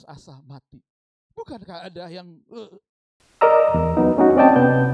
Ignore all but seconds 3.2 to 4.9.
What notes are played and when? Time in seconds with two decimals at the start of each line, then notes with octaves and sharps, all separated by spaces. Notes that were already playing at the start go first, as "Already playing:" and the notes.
3.41 A#4 D5 D#5 A#5 E6
3.74 E2
3.97 F#3 B3 D#4
4.17 A3 C#4 D#4 F#4
4.36 C4 C#4 D5 D#5 G5 A5
4.56 C3 B3 G6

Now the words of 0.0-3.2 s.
asa mati. Bukankah ada yang uh,